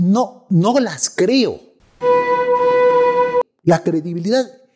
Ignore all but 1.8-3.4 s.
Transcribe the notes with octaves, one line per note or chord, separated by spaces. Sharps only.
B4
B4
B4